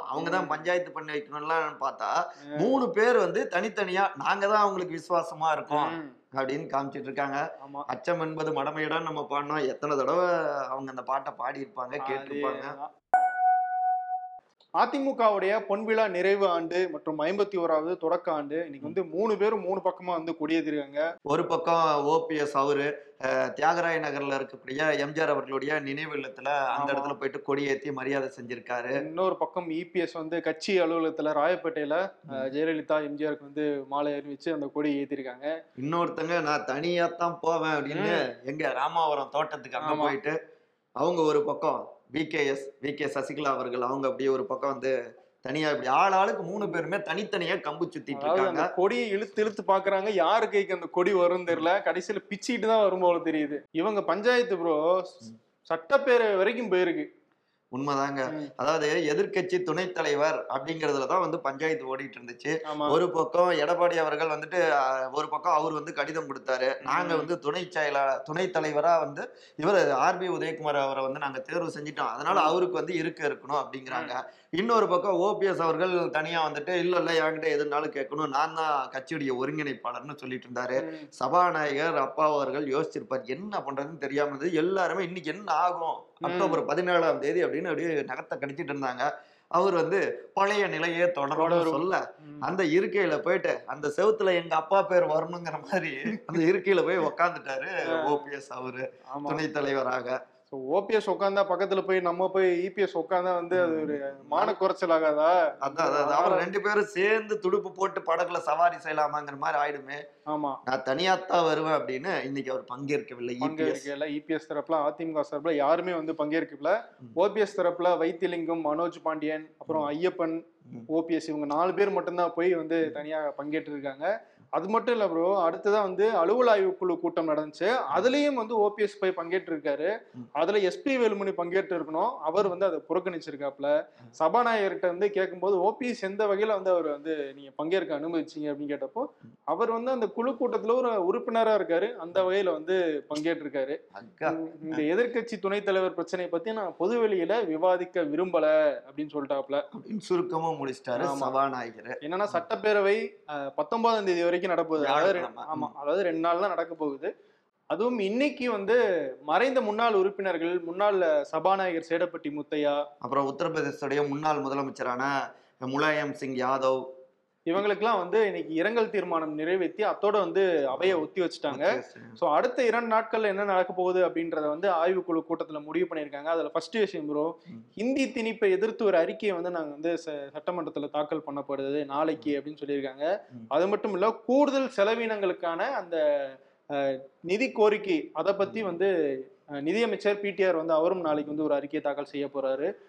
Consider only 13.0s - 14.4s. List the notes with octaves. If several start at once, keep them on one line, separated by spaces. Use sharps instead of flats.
F#5